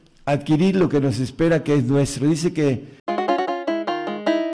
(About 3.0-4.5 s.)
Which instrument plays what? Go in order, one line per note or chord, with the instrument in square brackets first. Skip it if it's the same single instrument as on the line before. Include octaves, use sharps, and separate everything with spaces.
[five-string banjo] G#3 F4
F#4
C#4 F4
F#4
C#4 F4
G#3 E4
D#3 F4
G#3
D#4 E4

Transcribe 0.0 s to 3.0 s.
adquirir lo que nos espera que es nuestro. Dice que